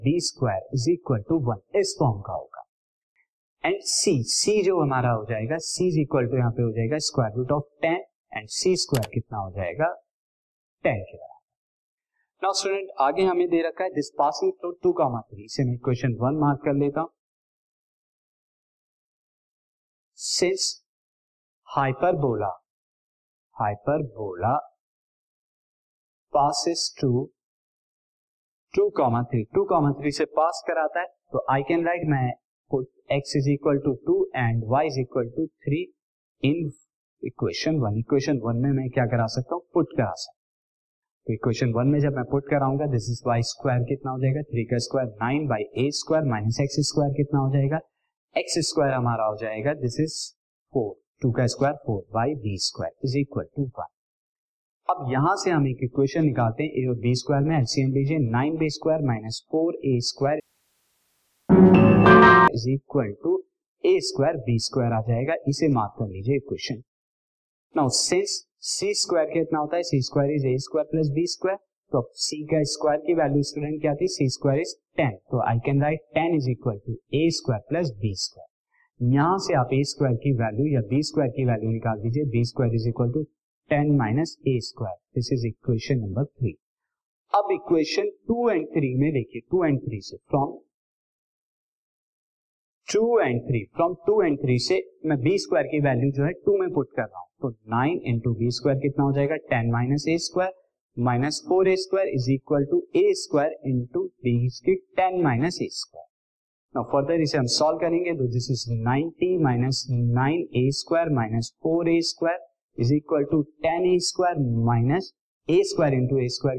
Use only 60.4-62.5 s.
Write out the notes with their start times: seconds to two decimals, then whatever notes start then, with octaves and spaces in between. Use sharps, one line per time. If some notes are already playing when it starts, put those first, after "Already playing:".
61.49 C2 G2 F#3
61.73 A1 G2 E7
62.03 F3 A3 F4 F#4 D6 G6
62.22 A#5 C6 D6 E6 G6 A#6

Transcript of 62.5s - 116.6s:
is equal to A square B square आ जाएगा, इसे मार्क कर लीजिए equation now since C square कितना होता है C square is A square plus B square तो अब सी का स्क्वायर की वैल्यू स्टूडेंट क्या थी? सी स्क्वायर इज़ टेन तो I can write ten is equal to A square plus B square यहाँ से आप ए स्क्वायर की वैल्यू या बी स्क्वायर की वैल्यू निकाल दीजिए। B square is equal to ten minus A square this is equation number three अब equation two and three में देखिए। टू एंड थ्री से from two and three from two and three से मैं B square की value जो है to में पुट कर रहा हूँ। तो नाइन इंटू बी स्क्वायर कितना हो जाएगा? Ten minus A square minus four A square is equal to A square into B ten minus A square now further इसे हम सॉल्व करेंगे तो this is ninety minus nine A square minus four A square is equal to ten A square minus A square into A square